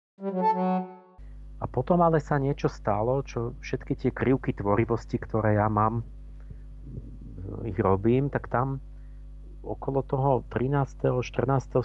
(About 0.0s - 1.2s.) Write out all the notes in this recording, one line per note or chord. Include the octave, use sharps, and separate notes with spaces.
G3
F#3
A4
F#3